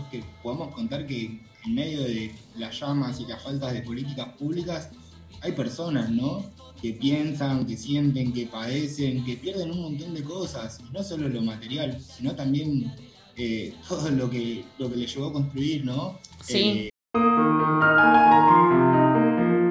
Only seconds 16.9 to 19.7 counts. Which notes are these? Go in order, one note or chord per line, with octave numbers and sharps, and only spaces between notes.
A#3 D#6
D#3
D#3
D#4 F6
A#3 G#5
G#5
D#3
A#5
F3 C6
C3
D#4
A#3
F3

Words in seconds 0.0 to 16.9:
es que podamos contar que en medio de las llamas y las faltas de políticas públicas hay personas, ¿no? Que piensan, que sienten, que padecen, que pierden un montón de cosas. Y no solo lo material, sino también eh, todo lo que, lo que les llevó a construir, ¿no? Sí,